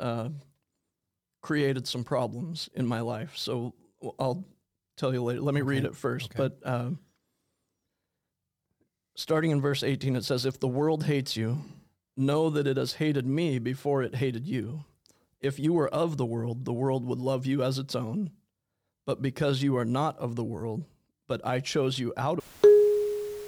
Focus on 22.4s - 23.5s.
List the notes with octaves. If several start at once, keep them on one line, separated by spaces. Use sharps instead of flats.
G#4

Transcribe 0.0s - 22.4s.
uh, created some problems in my life. So I'll tell you later. Let me read it first. But uh, starting in verse 18, it says, If the world hates you, know that it has hated me before it hated you. If you were of the world, the world would love you as its own. But because you are not of the world, but I chose you out